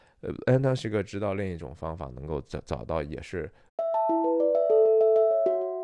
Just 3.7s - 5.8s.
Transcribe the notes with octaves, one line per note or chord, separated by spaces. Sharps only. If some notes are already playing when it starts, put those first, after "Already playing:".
E5
A5
E4
B4
D5
E5
A4
A4
E5
E5
C#5
F#4
E5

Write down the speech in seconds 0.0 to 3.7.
呃，安东是个知道另一种方法能够找找到，也是